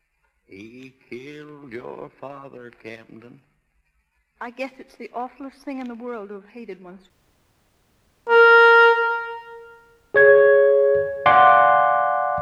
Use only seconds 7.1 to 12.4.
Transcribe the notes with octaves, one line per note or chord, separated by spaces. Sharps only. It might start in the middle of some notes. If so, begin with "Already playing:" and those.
A#4
G#4 C#5 G#6
D5 F5 F#5 G#5 C6 D6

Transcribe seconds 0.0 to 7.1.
He killed your father, Camden. I guess it's the awfulest thing in the world to have hated one's